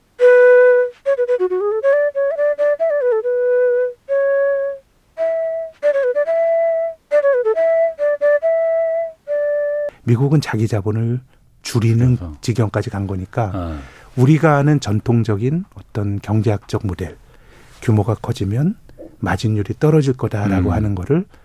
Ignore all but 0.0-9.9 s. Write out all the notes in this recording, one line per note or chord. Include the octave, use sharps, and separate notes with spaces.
B4
C#5
B4
B4
F#4
F#4
G#4
A4
C#5
D5
C#5
E5
D5
D5
E5
D5
B4
A4
B4
C#5
E5
D5
C#5
B4
D5
E5
D5
C#5
B4
A4
E5
D5
D5
E5
D5